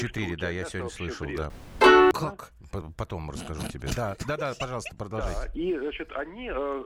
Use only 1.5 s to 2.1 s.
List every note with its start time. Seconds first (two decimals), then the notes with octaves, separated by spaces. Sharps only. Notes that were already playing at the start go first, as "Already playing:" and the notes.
1.81 D4 F#4 A4 C5